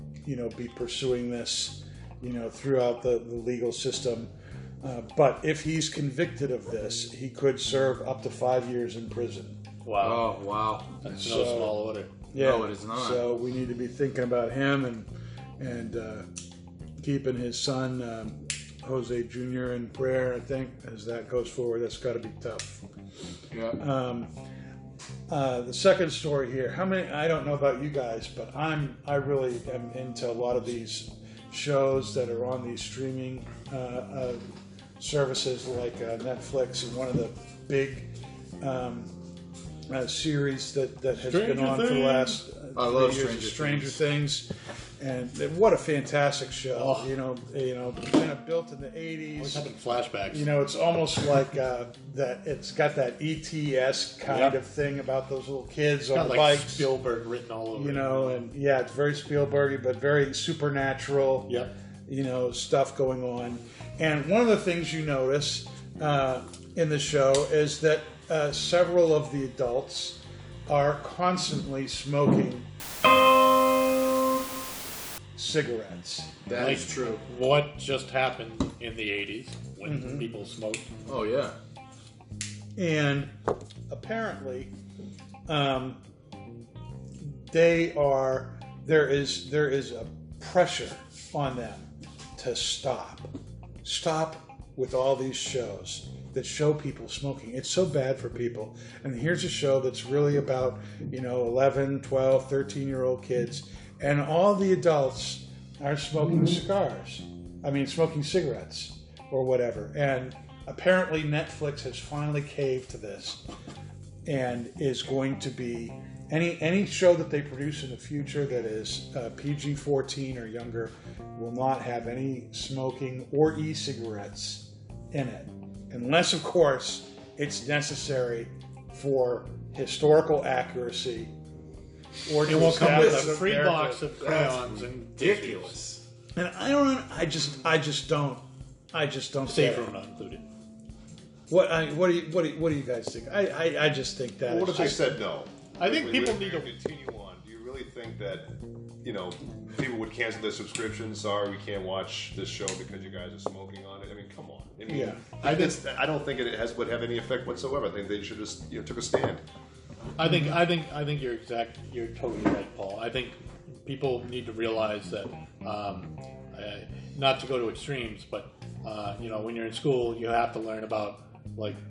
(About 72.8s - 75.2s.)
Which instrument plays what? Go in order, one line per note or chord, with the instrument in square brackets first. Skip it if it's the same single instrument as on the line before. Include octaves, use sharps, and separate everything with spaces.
[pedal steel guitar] C4 C5 D#5